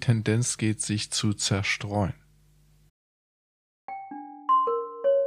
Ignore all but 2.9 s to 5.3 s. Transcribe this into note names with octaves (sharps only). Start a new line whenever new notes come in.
G5
D4
C6
A#4
C#5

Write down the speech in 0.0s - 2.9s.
Tendenz geht, sich zu zerstreuen.